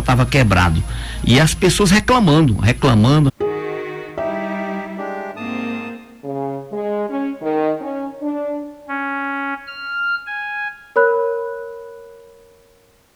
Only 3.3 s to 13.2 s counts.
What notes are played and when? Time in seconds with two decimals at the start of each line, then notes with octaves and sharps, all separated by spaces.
3.40 D#3 F#4 G#4
4.18 G3 D#4 E4 G4 E5
4.98 G#3 D4 G4
5.36 G#2 A#3 C4 A5 D#6
6.23 C#3
6.70 G#3
7.08 C#4
7.42 D#3
7.80 C#4
8.21 D4
8.88 C#4
9.67 F6
10.26 G#5
10.96 A#4 C#5 B5 F#6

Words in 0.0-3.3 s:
estava quebrado. E as pessoas reclamando, reclamando,